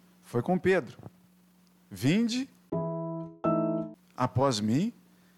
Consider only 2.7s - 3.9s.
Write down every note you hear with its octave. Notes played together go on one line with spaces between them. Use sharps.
E3 E4 G#4
E3 A3 D#4 E5 E6